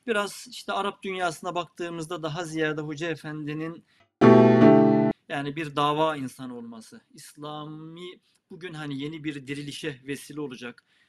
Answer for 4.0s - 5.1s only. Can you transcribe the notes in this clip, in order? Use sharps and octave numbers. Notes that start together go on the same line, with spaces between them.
B2 A3 E4 G4
D3 A3 E4 G4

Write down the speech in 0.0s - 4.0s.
Biraz işte Arap dünyasına baktığımızda daha ziyade Hoca Efendi'nin